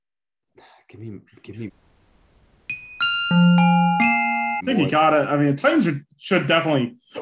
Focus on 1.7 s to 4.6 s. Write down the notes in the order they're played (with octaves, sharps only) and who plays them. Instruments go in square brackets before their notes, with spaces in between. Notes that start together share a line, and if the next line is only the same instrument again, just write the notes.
[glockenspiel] D#7
F6 F7
[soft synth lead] F3
[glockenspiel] G#5
[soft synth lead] A#3 [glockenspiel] C7 D#7 E7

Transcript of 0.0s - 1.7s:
Give me give me.